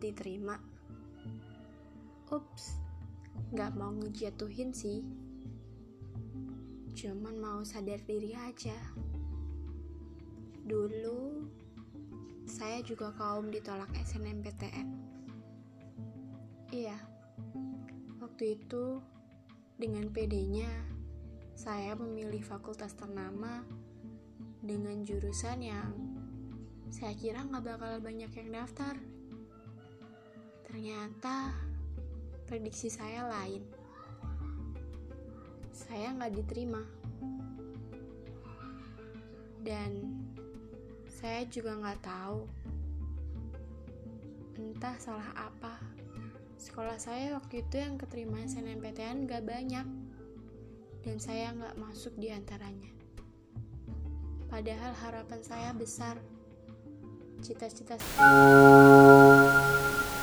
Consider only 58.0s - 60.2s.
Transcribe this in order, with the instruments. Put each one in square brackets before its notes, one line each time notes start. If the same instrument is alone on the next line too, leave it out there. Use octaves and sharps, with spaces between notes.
[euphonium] C#3 [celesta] G#5 F#6 [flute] F6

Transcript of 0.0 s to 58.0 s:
diterima. Ups, gak mau ngejatuhin sih. Cuman mau sadar diri aja. Dulu, saya juga kaum ditolak SNMPTN. Iya, waktu itu dengan PD-nya saya memilih fakultas ternama dengan jurusan yang saya kira nggak bakal banyak yang daftar. Ternyata prediksi saya lain. Saya nggak diterima. Dan saya juga nggak tahu entah salah apa. Sekolah saya waktu itu yang keterima SNMPTN gak banyak dan saya nggak masuk di antaranya. Padahal harapan saya besar, cita-cita